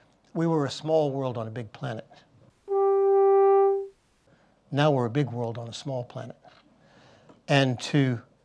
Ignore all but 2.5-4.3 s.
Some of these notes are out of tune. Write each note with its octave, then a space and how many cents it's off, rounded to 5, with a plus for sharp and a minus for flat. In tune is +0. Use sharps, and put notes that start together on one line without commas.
G4 +5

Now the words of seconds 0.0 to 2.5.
we were a small world on a big planet.